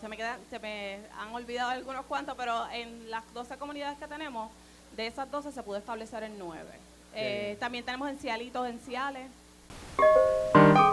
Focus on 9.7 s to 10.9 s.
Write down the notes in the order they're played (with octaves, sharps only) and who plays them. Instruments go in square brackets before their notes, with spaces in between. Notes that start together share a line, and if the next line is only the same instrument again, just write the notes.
[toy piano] G4 D#5
C5
[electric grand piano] D#3 G3 D4 [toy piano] C6
[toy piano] G#4 A4 [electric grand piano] G5 D#6